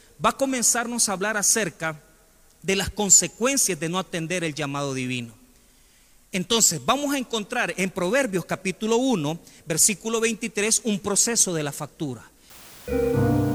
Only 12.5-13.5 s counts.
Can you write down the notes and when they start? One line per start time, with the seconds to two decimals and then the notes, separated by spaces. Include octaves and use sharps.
12.88 C#2 C4 A#4 B4
13.13 G#2 C3 G#3 A#3 B3 D4